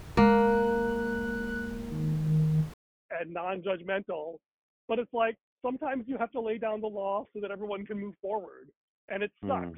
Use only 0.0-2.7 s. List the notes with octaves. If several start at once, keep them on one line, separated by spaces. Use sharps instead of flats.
G#3 A#3 F#6
D#3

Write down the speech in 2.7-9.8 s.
and non-judgmental. But it's like sometimes you have to lay down the law so that everyone can move forward, and it sucks.